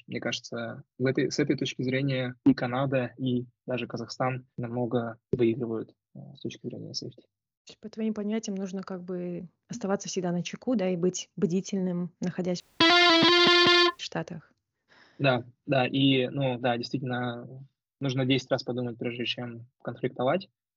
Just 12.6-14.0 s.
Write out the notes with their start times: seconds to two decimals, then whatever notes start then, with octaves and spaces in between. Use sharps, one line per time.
12.81 E4
12.90 F4
13.09 E4
13.24 E4
13.28 F4
13.47 F4
13.67 F4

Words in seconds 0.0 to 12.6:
Мне кажется, в этой, с этой точки зрения и Канада, и даже Казахстан намного выигрывают а, с точки зрения сейфти. По твоим понятиям нужно как бы оставаться всегда на чеку, да, и быть бдительным, находясь